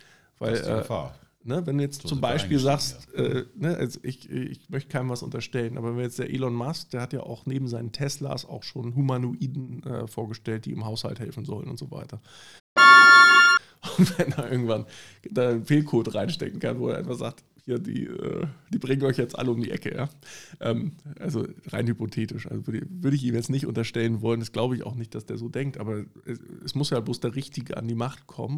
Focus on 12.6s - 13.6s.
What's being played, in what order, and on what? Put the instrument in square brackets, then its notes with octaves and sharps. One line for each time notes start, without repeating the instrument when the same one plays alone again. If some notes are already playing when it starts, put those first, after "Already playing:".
[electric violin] C#6 A6 [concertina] F6